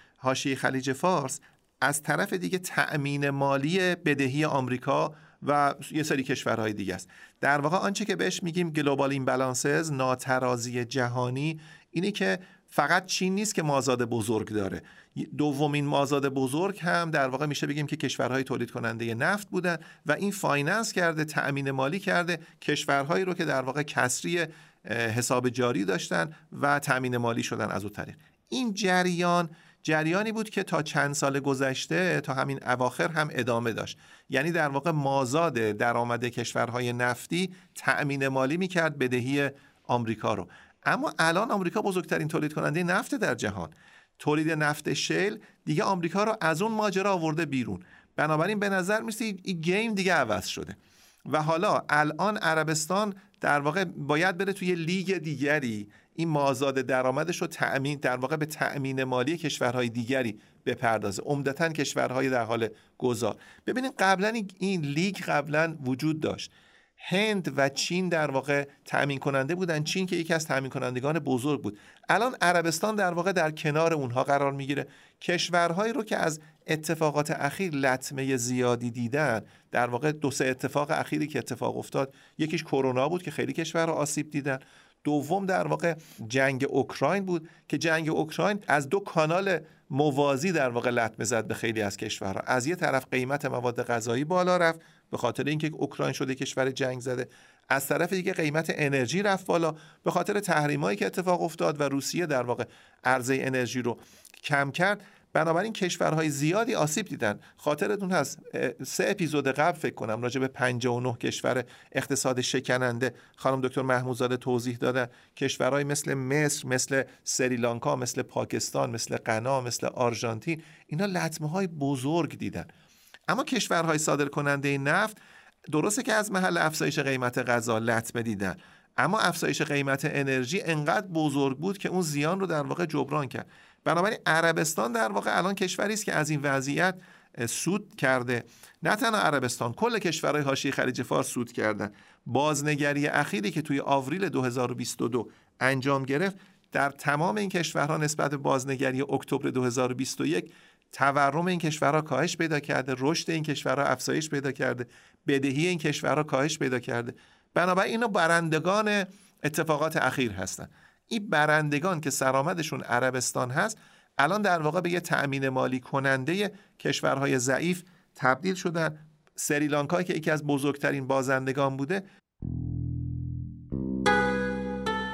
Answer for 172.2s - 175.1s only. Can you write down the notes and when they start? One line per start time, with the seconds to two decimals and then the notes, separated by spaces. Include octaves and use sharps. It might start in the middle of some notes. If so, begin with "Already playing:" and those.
172.42 E1
173.72 C2
174.06 G#4 B4
174.86 A4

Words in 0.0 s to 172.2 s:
حاشیه خلیج فارس از طرف دیگه تأمین مالی بدهی آمریکا و یه سری کشورهای دیگه است. در واقع آنچه که بهش میگیم global imbalances ناترازی جهانی اینه که فقط چین نیست که مازاد بزرگ داره. دومین مازاد بزرگ هم در واقع میشه بگیم که کشورهای تولید کننده نفت بودن و این finance کرده تأمین مالی کرده کشورهایی رو که در واقع کسری حساب جاری داشتن و تأمین مالی شدن از او طریق. این جریان جریانی بود که تا چند سال گذشته تا همین اواخر هم ادامه داشت. یعنی در واقع مازاد درآمد کشورهای نفتی تأمین مالی می‌کرد بدهی آمریکا رو. اما الان آمریکا بزرگترین تولید کننده نفت در جهان. تولید نفت شل دیگه آمریکا رو از اون ماجرا آورده بیرون. بنابراین به نظر می‌رسه این گیم دیگه عوض شده. و حالا الان عربستان در واقع باید بره توی لیگ دیگری. این مازاد درآمدش رو تأمین در واقع به تأمین مالی کشورهای دیگری بپردازه. عمدتا کشورهای در حال گذار. ببینید قبلا این لیگ قبلا وجود داشت. هند و چین در واقع تأمین کننده بودن. چین که یکی از تأمین کنندگان بزرگ بود. الان عربستان در واقع در کنار اونها قرار می‌گیره. کشورهایی رو که از اتفاقات اخیر لطمه زیادی دیدن در واقع دو سه اتفاق اخیری که اتفاق افتاد یکیش کرونا بود که خیلی کشور آسیب دیدن. دوم در واقع جنگ اوکراین بود که جنگ اوکراین از دو کانال موازی در واقع لطمه زد به خیلی از کشورها. از یه طرف قیمت مواد غذایی بالا رفت به خاطر اینکه اوکراین شده کشور جنگ زده. از طرف دیگه قیمت انرژی رفت بالا به خاطر تحریمایی که اتفاق افتاد و روسیه در واقع عرضه انرژی رو کم کرد. بنابراین کشورهای زیادی آسیب دیدن. خاطرتون هست سه اپیزود قبل فکر کنم راجع به 59 کشور اقتصاد شکننده خانم دکتر محمودزاده توضیح دادن کشورهای مثل مصر مثل سریلانکا مثل پاکستان مثل غنا مثل آرژانتین اینا لطمه های بزرگ دیدن. اما کشورهای صادر کننده نفت درسته که از محل افزایش قیمت غذا لطمه دیدن اما افزایش قیمت انرژی انقدر بزرگ بود که اون زیان رو در واقع جبران کرد. بنابراین عربستان در واقع الان کشوری است که از این وضعیت سود کرده. نه تنها عربستان کل کشورهای حاشیه خلیج فارس سود کردن. بازنگری اخیری که توی آوریل 2022 انجام گرفت در تمام این کشورها نسبت به بازنگری اکتبر 2021 تورم این کشورها کاهش پیدا کرده رشد این کشورها افزایش پیدا کرده بدهی این کشورها کاهش پیدا کرده. بنابراین اینا برندگان اتفاقات اخیر هستند این برندگان که سرآمدشون عربستان هست الان در واقع به یه تأمین مالی کننده کشورهای ضعیف تبدیل شدن. سریلانکا که یکی از بزرگترین بازندگان بوده